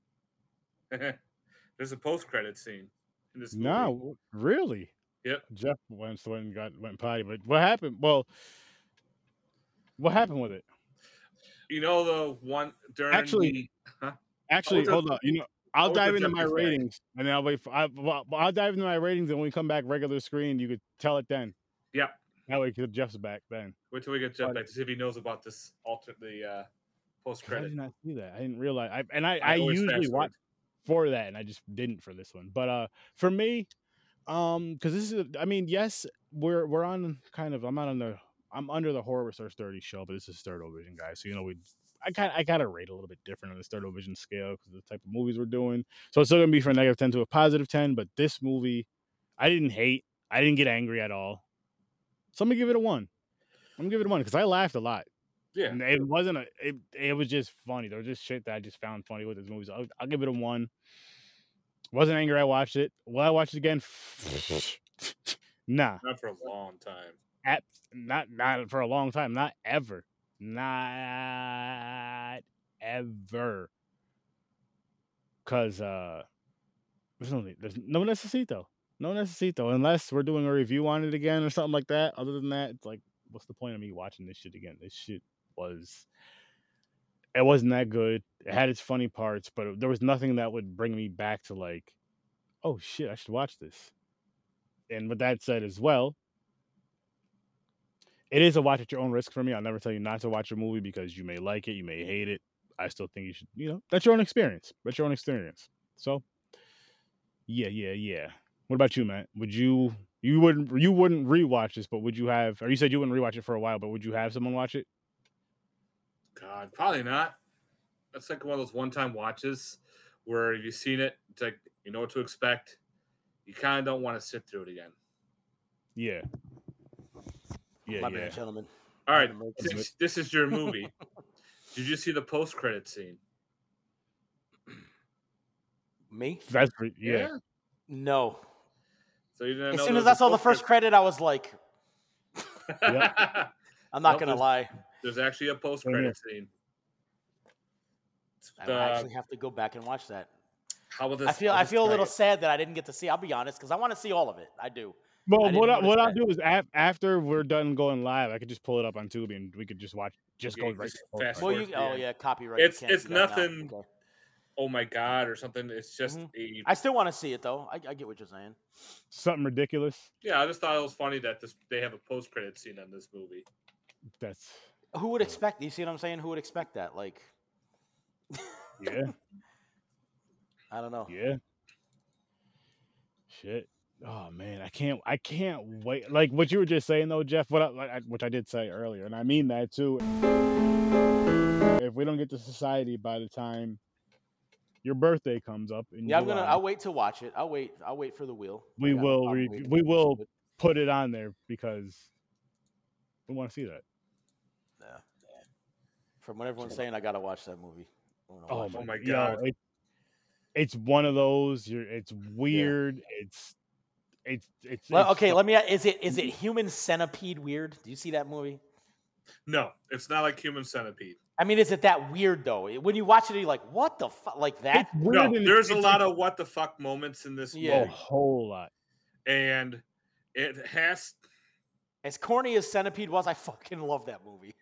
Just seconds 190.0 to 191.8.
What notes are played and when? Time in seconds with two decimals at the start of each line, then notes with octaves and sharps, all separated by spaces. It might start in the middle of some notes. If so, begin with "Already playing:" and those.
Already playing: A3
190.22 C4 G#4 D5
190.57 A3
190.91 C4 G#4 D5
191.27 E3
191.61 G#3 D4 G#4